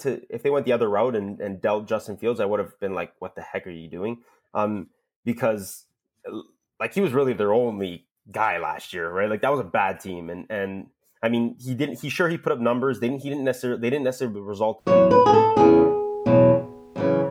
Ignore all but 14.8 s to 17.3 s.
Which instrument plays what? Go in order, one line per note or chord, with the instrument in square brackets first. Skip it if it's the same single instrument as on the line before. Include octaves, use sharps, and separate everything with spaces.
[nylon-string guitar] E2 B2 F#3 C#5
B4
G#4
A4
E2 C#3 E3 G#4
E2 B2 F#3
F#2 C#3 E3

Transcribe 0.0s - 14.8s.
to if they went the other route and, and dealt Justin Fields, I would have been like, "What the heck are you doing?" Um, because like he was really their only guy last year, right? Like that was a bad team, and and I mean he didn't. He sure he put up numbers. Didn't. He didn't necessarily. They didn't necessarily result